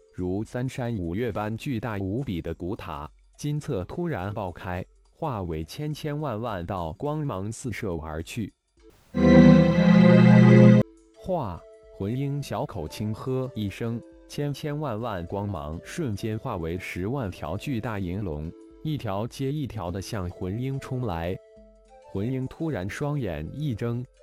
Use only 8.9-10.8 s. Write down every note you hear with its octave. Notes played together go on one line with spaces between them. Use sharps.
D#2 E3 G3 B3 C5 B6
B2 F3 G#3 C5 B6